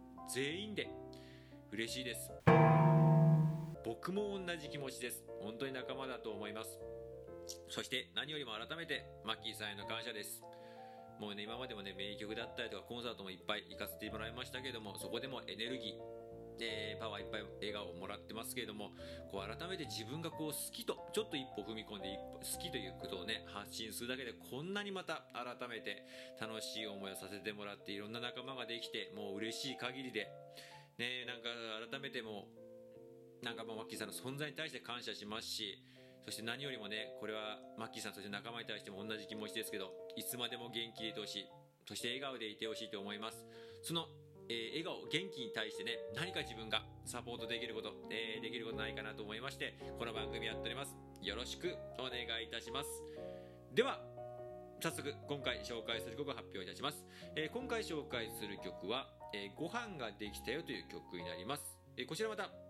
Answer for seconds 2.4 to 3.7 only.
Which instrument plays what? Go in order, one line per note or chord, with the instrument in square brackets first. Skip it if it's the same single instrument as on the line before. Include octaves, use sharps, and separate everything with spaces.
[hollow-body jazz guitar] D#3 F3 A#3 E4 A#4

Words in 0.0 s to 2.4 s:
全員で嬉しいです。